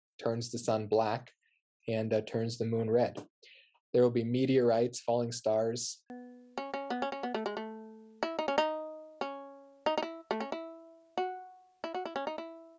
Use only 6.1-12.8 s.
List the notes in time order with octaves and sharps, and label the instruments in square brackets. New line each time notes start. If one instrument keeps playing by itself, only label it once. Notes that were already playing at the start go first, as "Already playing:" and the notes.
Already playing: [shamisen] B3
C#4
C#4
B3
C#4
C#4
B3
A3
G#3
A3
E4
D#4
C#4
D#4
C#4
D#4
D#4
E4
A3
C#4
E4
F#4
E4
F#4
E4
C#4
D#4
E4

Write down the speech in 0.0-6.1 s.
turns the sun black and uh, turns the moon red. There will be meteorites, falling stars.